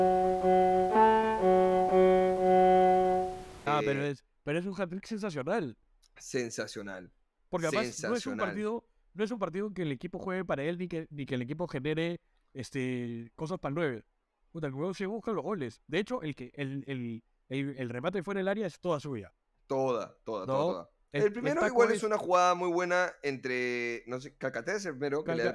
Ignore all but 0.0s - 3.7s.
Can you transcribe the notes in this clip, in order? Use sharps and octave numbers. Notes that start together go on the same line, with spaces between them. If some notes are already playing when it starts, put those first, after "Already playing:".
Already playing: F#3
F#3
A3
F#3
F#3
F#3